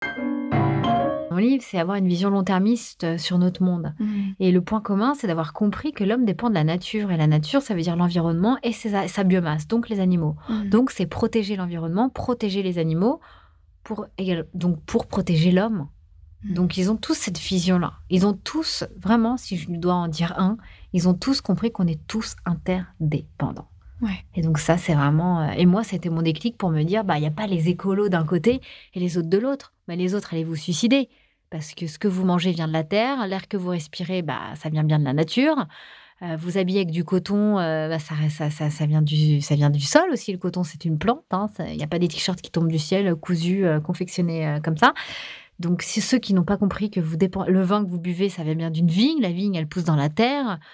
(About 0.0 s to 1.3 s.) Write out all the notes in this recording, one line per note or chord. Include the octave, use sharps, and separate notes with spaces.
G6 C7
B3 C#4 D4
C#2 A2 G3 E4 F#5 C7
F1 D#2 C#4 F5 C6 G7
D#4 C#5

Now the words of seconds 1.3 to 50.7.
mon livre, c'est avoir une vision long-termiste euh, sur notre monde. Et le point commun, c'est d'avoir compris que l'homme dépend de la nature. Et la nature, ça veut dire l'environnement et ses- sa biomasse, donc les animaux. Mm. Donc, c'est protéger l'environnement, protéger les animaux, pour, donc pour protéger l'homme. Mm. Donc, ils ont tous cette vision-là. Ils ont tous, vraiment, si je dois en dire un, ils ont tous compris qu'on est tous interdépendants. Et donc ça, c'est vraiment... Euh, et moi, c'était mon déclic pour me dire, bah, il n'y a pas les écolos d'un côté et les autres de l'autre. Mais les autres, allez vous suicider. Parce que ce que vous mangez vient de la terre, l'air que vous respirez, bah, ça vient bien de la nature. Euh, vous habillez avec du coton, euh, bah, ça, ça, ça, vient du, ça vient du sol aussi. Le coton, c'est une plante. Il hein. n'y a pas des t-shirts qui tombent du ciel, cousus, confectionnés comme ça. Donc, c'est ceux qui n'ont pas compris que vous le vin que vous buvez, ça vient bien d'une vigne. La vigne, elle pousse dans la terre.